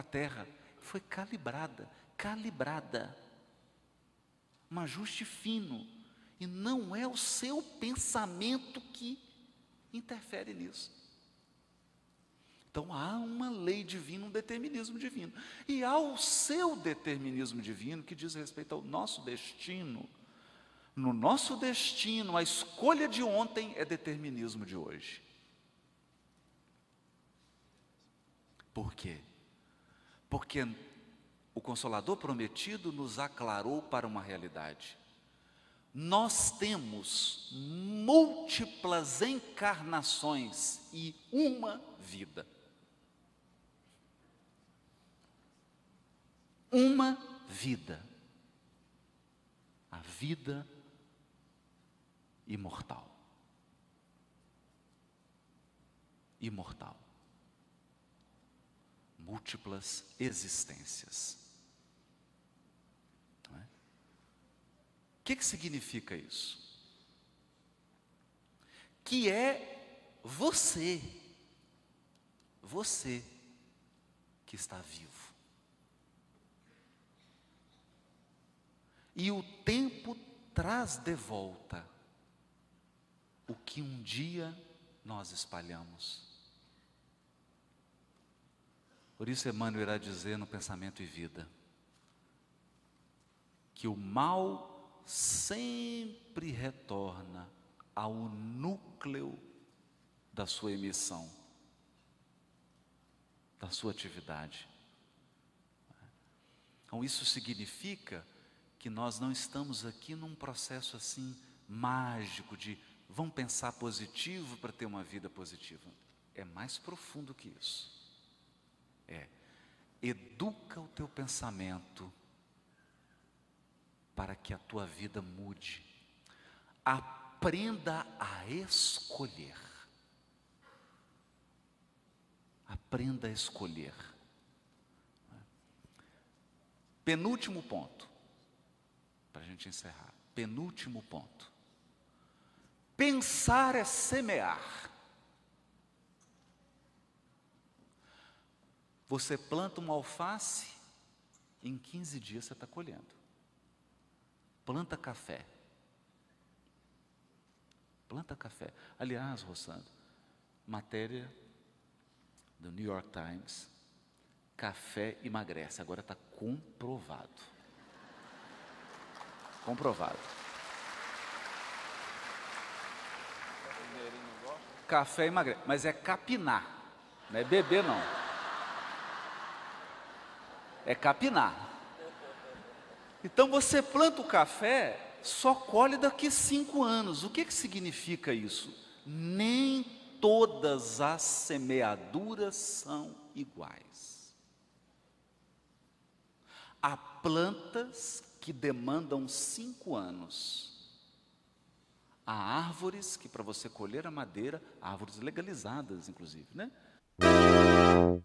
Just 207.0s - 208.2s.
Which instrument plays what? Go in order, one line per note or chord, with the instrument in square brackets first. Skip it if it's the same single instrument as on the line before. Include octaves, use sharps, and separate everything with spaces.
[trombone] F2 [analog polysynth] E4 G4 D#5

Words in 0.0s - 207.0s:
Terra foi calibrada, calibrada. Um ajuste fino. E não é o seu pensamento que interfere nisso. Então há uma lei divina, um determinismo divino. E há o seu determinismo divino que diz respeito ao nosso destino. No nosso destino, a escolha de ontem é determinismo de hoje. Por quê? Porque o Consolador prometido nos aclarou para uma realidade nós temos múltiplas encarnações e uma vida. Uma vida. A vida imortal. Imortal. múltiplas existências. É? O que, que significa isso? Que é você, você que está vivo. E o tempo traz de volta o que um dia nós espalhamos. Por isso, Emmanuel irá dizer no Pensamento e Vida que o mal sempre retorna ao núcleo da sua emissão, da sua atividade. Então, isso significa que nós não estamos aqui num processo assim mágico de vamos pensar positivo para ter uma vida positiva. É mais profundo que isso. É, educa o teu pensamento para que a tua vida mude. Aprenda a escolher. Aprenda a escolher. Penúltimo ponto, para a gente encerrar. Penúltimo ponto. Pensar é semear. Você planta uma alface, em 15 dias você está colhendo. Planta café. Planta café. Aliás, Rossando, matéria do New York Times, café emagrece. Agora está comprovado. Comprovado. Café emagrece, mas é capinar, não é beber não é capinar. Então você planta o café, só colhe daqui cinco anos. O que, que significa isso? Nem todas as semeaduras são iguais. Há plantas que demandam cinco anos. Há árvores que, para você colher a madeira, árvores legalizadas, inclusive, né?